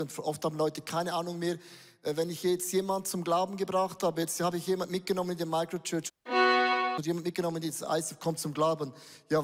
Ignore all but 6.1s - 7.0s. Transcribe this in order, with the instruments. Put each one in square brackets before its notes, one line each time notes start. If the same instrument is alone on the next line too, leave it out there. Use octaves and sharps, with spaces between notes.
[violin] B3 F#4